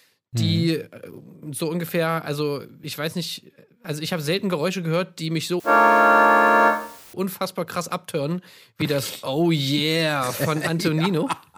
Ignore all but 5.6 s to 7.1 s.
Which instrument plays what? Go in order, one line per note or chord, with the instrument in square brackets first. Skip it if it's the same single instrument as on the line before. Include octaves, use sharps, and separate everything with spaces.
[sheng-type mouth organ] A3 D4 D#4 F4 A#4 C#5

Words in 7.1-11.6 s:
unfassbar krass abtören, wie das Oh yeah von Antonino.